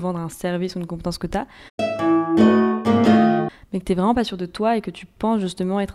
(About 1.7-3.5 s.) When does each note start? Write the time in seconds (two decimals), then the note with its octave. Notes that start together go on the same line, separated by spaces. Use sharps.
1.79 E5
1.99 E3
2.37 A3 F#4 B4 D#5
2.85 G#2 C3 A#3
3.05 D#3 A3 F4 D#5